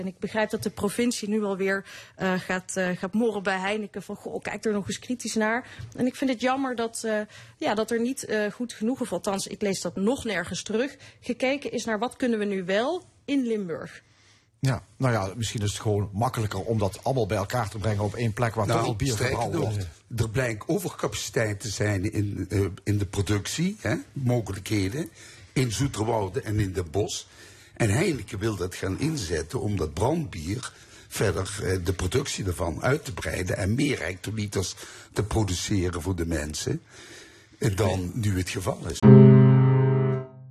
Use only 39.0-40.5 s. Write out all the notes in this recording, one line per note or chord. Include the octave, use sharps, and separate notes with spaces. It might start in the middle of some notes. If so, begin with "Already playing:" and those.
G#2 C3 G#3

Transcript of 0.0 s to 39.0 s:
En ik begrijp dat de provincie nu alweer eh gaat, eh, gaat morren bij Heineken van goh, kijk er nog eens kritisch naar. En ik vind het jammer dat, eh, ja, dat er niet goed genoeg, of althans ik lees dat nog nergens terug, gekeken is naar wat kunnen we nu wel in Limburg. Ja, nou ja, misschien is het gewoon makkelijker om dat allemaal bij elkaar te brengen op één plek waar toch al bier Nou, gebrouwen wordt. er blijkt overcapaciteit te zijn in, eh, in de productie, hè, mogelijkheden, in Zoeterwoude en in Den Bosch. En Heineken wil dat gaan inzetten om dat brandbier verder eh, de productie ervan uit te breiden en meer hectoliters te produceren voor de mensen dan nu het geval is.